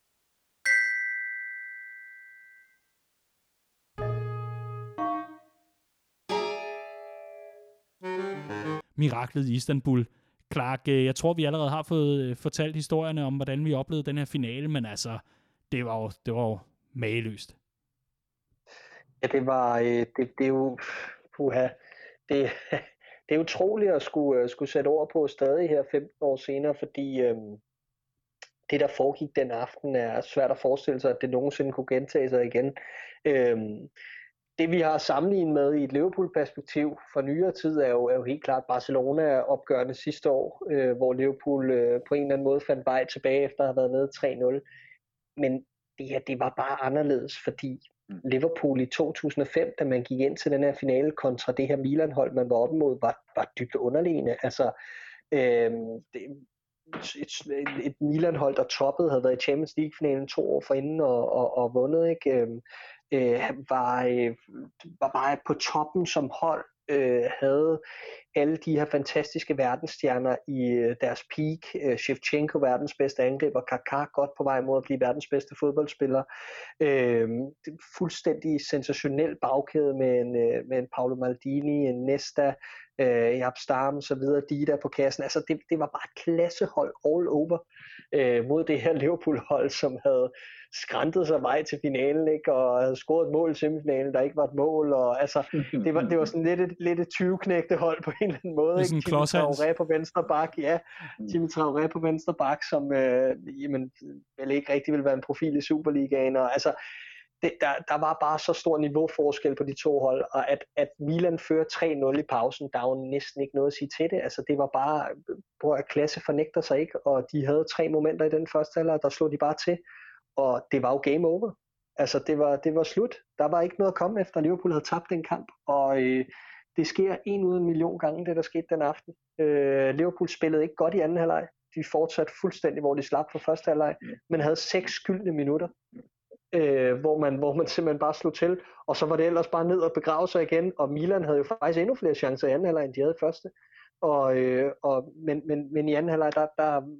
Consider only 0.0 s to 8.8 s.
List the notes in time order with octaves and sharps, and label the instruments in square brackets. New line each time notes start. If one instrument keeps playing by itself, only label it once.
[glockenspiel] G6 B6 C7
[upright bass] A#2 [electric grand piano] G#4 [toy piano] A4 D#5
[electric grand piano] D#4 [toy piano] F5 C#6
[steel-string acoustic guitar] G#4 D5 E5 G#5 A#5
[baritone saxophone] F#3
G3
D3
G#2
D#3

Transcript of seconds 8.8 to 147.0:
Miraklet i Istanbul. Clark, øh, jeg tror, vi allerede har fået øh, fortalt historierne om, hvordan vi oplevede den her finale, men altså, det var jo, det var jo mageløst. Ja, det var, øh, det, det er jo, puha, det, det er utroligt at skulle, øh, skulle sætte ord på stadig her 15 år senere, fordi øhm, det, der foregik den aften, er svært at forestille sig, at det nogensinde kunne gentage sig igen. Øhm, det vi har sammenlignet med i et Liverpool-perspektiv for nyere tid, er jo, er jo helt klart Barcelona-opgørende sidste år, øh, hvor Liverpool øh, på en eller anden måde fandt vej tilbage efter at have været nede 3-0. Men det her, det var bare anderledes, fordi Mm. Liverpool i 2005, da man gik ind til den her finale kontra det her Milan-hold, man var op imod, var, var dybt underliggende. Altså, øh, det, et, et Milan-hold, der toppede, havde været i Champions League-finalen to år forinden og, og, og vundet, ikke? Øhm, øh, øh, var, øh, var bare på toppen som hold, øh, havde alle de her fantastiske verdensstjerner i øh, deres peak. Øh, Shevchenko, verdens bedste angriber, Kaká godt på vej mod at blive verdens bedste fodboldspiller. Øh, fuldstændig sensationel bagkæde med en, øh, med en Paolo Maldini, en Nesta, øh, Jaap Stam og så videre, de der på kassen. Altså det, det var bare et klassehold all over øh, mod det her Liverpool-hold, som havde skræntet sig vej til finalen, ikke? og havde scoret et mål i semifinalen, der ikke var et mål. Og, altså, det, var, det var sådan lidt et, lidt et 20-knægte hold på en eller anden måde. Ikke? Jimmy Traoré på venstre bak, ja. Jimmy Traoré på venstre bak, som øh, jamen, vel ikke rigtig ville være en profil i Superligaen. Og, altså, det, der, der var bare så stor niveauforskel på de to hold, og at, at Milan fører 3-0 i pausen, der er jo næsten ikke noget at sige til det. Altså det var bare, hvor at klasse fornægter sig ikke, og de havde tre momenter i den første halvleg, der slog de bare til, og det var jo game over. Altså det var, det var slut. Der var ikke noget at komme efter, Liverpool havde tabt den kamp, og øh, det sker en ud en million gange, det der skete den aften. Øh, Liverpool spillede ikke godt i anden halvleg. De fortsatte fuldstændig, hvor de slap for første halvleg, men havde seks skyldne minutter øh, hvor, man, hvor man simpelthen bare slog til, og så var det ellers bare ned og begrave sig igen, og Milan havde jo faktisk endnu flere chancer i anden halvleg, end de havde i første. Og, øh, og, men, men, men i anden halvleg, der, der